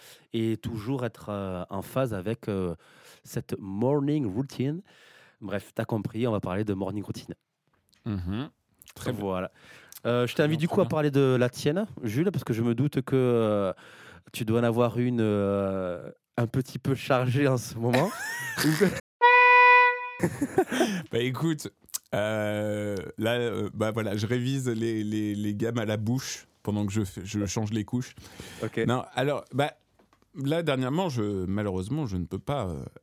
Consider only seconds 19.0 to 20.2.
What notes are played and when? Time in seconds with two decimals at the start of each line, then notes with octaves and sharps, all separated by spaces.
19.23 B4